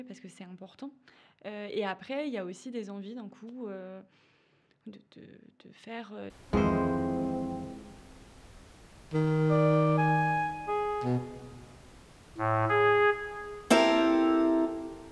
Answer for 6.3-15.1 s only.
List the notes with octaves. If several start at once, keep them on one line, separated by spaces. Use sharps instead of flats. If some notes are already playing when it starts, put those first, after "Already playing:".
F2 D#3 E3 G#3 C4 E4 C5
D#3
D5
G#5
G#4
B2
A2
G#4
C4 E4 G4 A4 A#4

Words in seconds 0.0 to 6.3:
parce que c'est important. et après, il y a aussi des envies d'un coup de, faire euh,